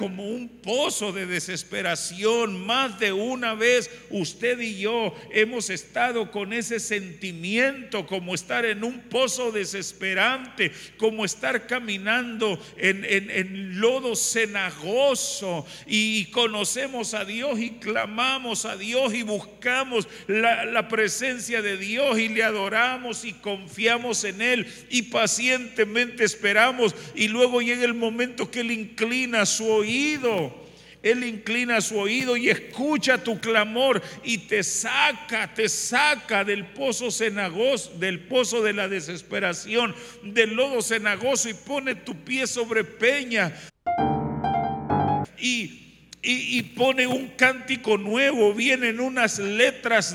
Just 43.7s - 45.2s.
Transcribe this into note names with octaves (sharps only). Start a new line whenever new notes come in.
F5
F1 D#2 D3 G5
G5
F5
G5
G#1 G2 D3 G#5
G5
G#5